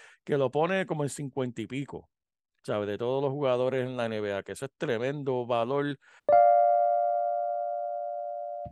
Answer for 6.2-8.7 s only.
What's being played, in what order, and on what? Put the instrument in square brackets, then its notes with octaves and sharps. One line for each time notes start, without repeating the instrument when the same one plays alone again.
[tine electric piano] D5 F5